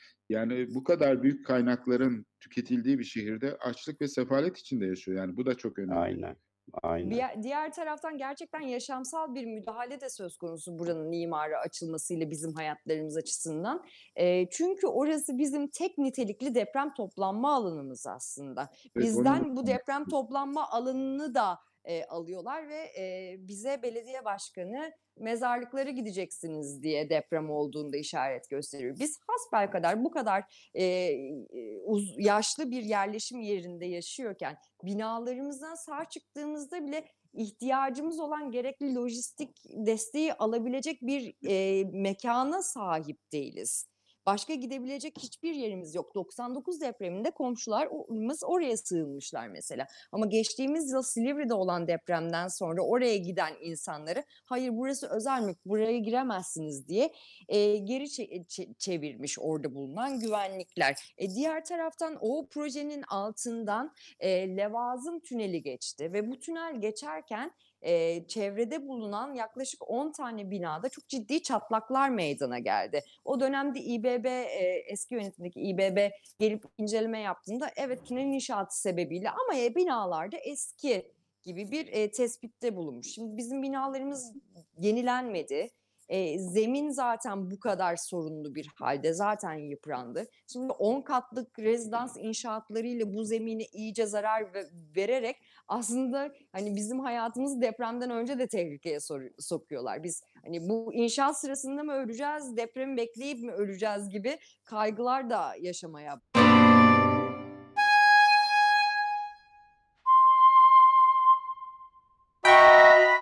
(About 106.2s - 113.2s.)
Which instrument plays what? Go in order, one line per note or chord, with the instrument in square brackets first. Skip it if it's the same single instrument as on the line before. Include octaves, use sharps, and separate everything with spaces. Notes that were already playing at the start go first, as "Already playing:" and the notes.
[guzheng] G2 B2 C4 [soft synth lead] A#3 [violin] D5
[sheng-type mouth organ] G#5
[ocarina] C6
[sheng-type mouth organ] F#4 E5 A#5 [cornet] D#5 [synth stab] G5 C#6 [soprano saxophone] B5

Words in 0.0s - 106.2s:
yani bu kadar büyük kaynakların tüketildiği bir şehirde açlık ve sefalet içinde yaşıyor. Yani bu da çok önemli. Aynen. Aynen. Bir, diğer taraftan gerçekten yaşamsal bir müdahale de söz konusu buranın imara açılmasıyla bizim hayatlarımız açısından. E, çünkü orası bizim tek nitelikli deprem toplanma alanımız aslında. Bizden bu deprem toplanma alanını da e, alıyorlar ve e, bize belediye başkanı mezarlıklara gideceksiniz diye deprem olduğunda işaret gösteriyor. Biz hasbelkader bu kadar e, e, uz- yaşlı bir yerleşim yerinde yaşıyorken binalarımızdan sağ çıktığımızda bile ihtiyacımız olan gerekli lojistik desteği alabilecek bir e, mekana sahip değiliz. Başka gidebilecek hiçbir yerimiz yok. 99 depreminde komşularımız oraya sığınmışlar mesela. Ama geçtiğimiz yıl Silivri'de olan depremden sonra oraya giden insanları hayır burası özel mülk buraya giremezsiniz diye e, geri çe- çe- çevirmiş orada bulunan güvenlikler. E, diğer taraftan o projenin altından e, Levazım Tüneli geçti ve bu tünel geçerken e, çevrede bulunan yaklaşık 10 tane binada çok ciddi çatlaklar meydana geldi. O dönemde İBB e, eski yönetimdeki İBB gelip inceleme yaptığında evet tünel inşaatı sebebiyle ama e, binalarda eski gibi bir e, tespitte bulunmuş. Şimdi bizim binalarımız yenilenmedi. E, zemin zaten bu kadar sorunlu bir halde zaten yıprandı. Şimdi 10 katlık rezidans inşaatlarıyla bu zemine iyice zarar ve- vererek aslında hani bizim hayatımızı depremden önce de tehlikeye sor- sokuyorlar. Biz hani bu inşaat sırasında mı öleceğiz, depremi bekleyip mi öleceğiz gibi kaygılar da yaşamaya